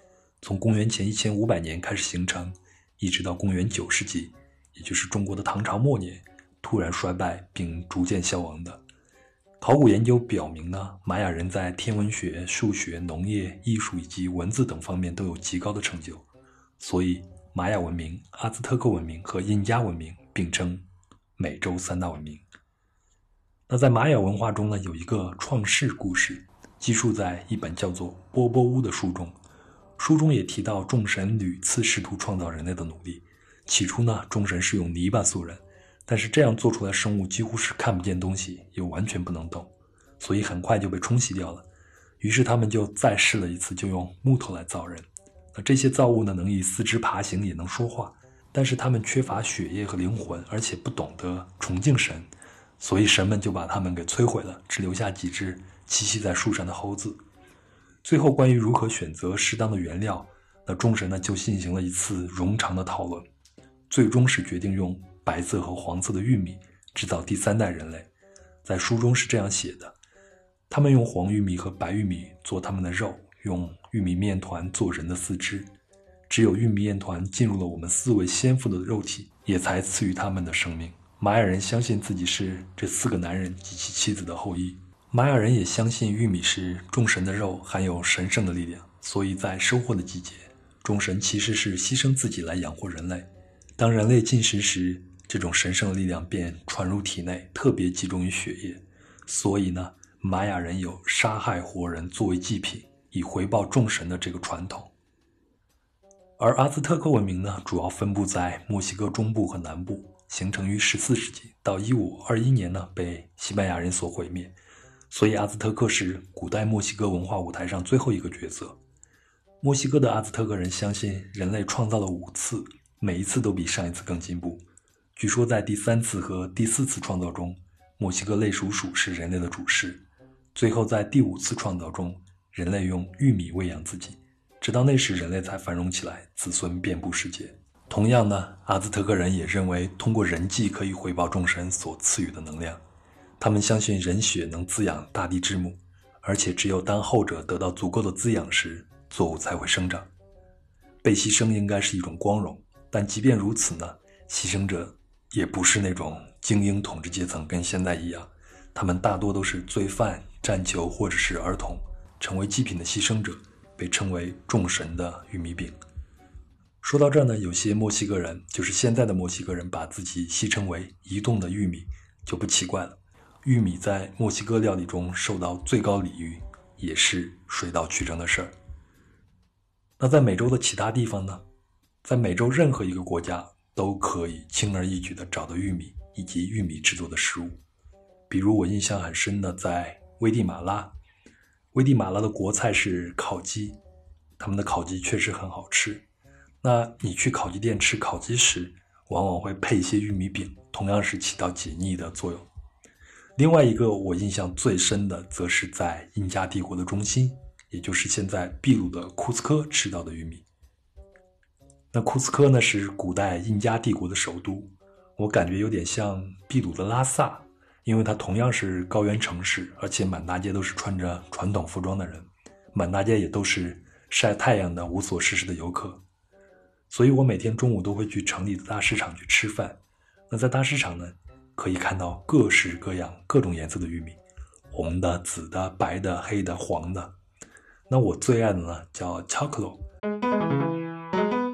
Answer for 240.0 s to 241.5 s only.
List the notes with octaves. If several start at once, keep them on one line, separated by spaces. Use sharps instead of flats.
G#3
B3
G#3
E3
C#3
E3
F#3
G#3
B3